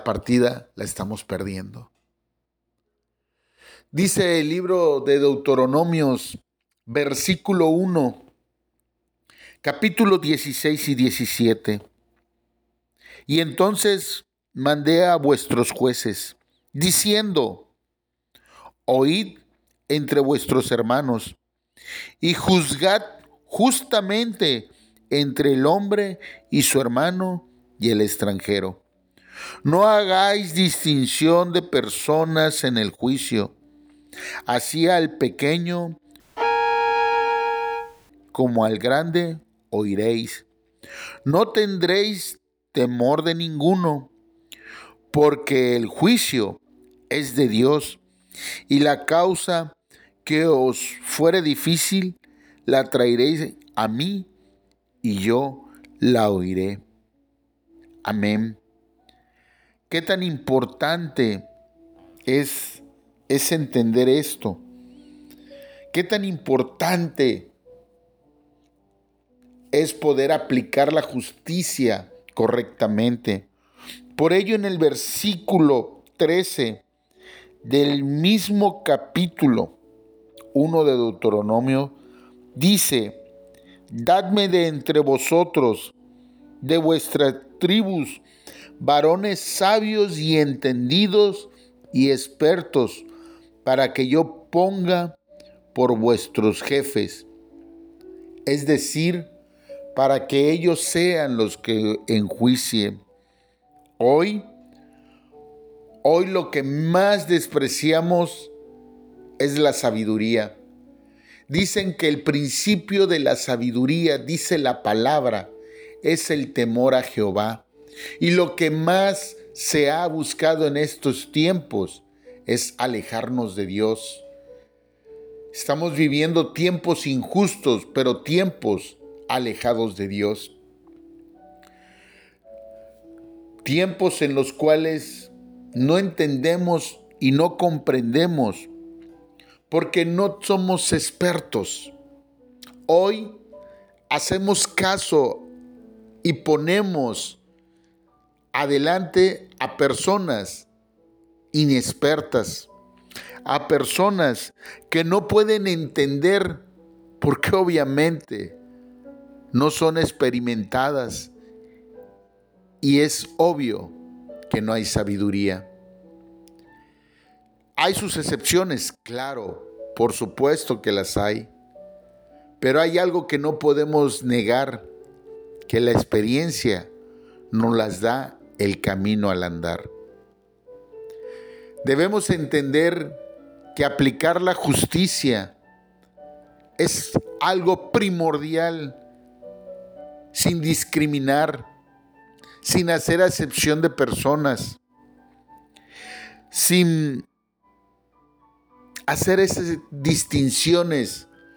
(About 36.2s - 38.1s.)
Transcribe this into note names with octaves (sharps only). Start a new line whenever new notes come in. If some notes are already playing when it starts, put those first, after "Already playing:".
A#4 G#5